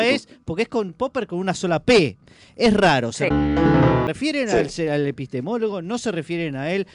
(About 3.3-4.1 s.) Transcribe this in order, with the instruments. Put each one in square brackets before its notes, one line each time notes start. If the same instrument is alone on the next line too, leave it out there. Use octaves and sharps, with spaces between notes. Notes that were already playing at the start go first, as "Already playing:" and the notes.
Already playing: [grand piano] D2 D3
E3
D3
C3
B2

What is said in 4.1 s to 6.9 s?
refieren Sí. al, al epistemólogo? ¿No se refieren a él?